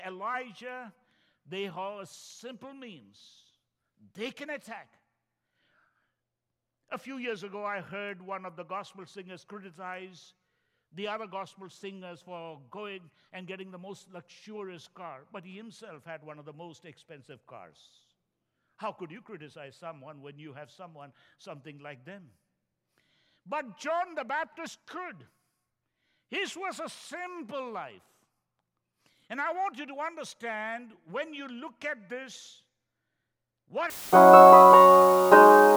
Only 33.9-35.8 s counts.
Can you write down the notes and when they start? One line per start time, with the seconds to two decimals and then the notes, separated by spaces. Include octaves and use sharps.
34.13 F#3 C#4 E4 D#5 F#5
34.33 C#6 E6
34.52 B5 D#6
34.72 A#5 C#6
35.31 G#3 D#4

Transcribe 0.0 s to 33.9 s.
Elijah, they have simple means. They can attack. A few years ago, I heard one of the gospel singers criticize the other gospel singers for going and getting the most luxurious car, but he himself had one of the most expensive cars. How could you criticize someone when you have someone something like them? But John the Baptist could. His was a simple life. And I want you to understand when you look at this, what